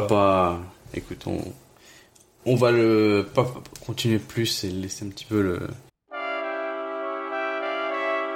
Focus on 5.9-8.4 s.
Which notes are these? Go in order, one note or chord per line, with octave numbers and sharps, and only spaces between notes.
C#4 E4 G4 D5 F5
E5 G5
C#5 E5
E5 G5
D5 F5
C#5 E5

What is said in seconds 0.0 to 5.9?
va pas, écoute, on on va le pas continuer plus et laisser un petit peu le